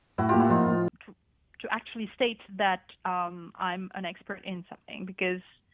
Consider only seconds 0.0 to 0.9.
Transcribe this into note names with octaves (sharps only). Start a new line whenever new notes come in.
A2 E4 F#4
A#3 F4 G4
E4 F#4
F3 D#4 F4
A2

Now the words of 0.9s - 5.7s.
to to actually state that um, I'm an expert in something because